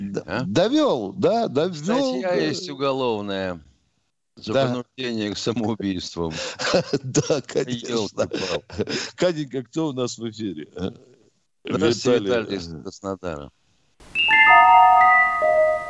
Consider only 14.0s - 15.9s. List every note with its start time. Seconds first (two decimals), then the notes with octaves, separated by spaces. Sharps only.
14.15 E7 F7
14.28 A5 A6 C7
14.47 F5 F#5 A#5 D#6
14.97 D#6 B6
15.42 D#5 F5